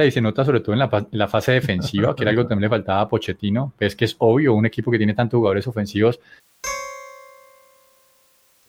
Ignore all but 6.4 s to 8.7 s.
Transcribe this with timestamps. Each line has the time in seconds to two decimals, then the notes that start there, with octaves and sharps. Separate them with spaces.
6.64 C5 C#5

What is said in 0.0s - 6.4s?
y se nota sobre todo en la, en la fase defensiva, que era algo que también le faltaba a Pochettino. Es que es obvio, un equipo que tiene tantos jugadores ofensivos,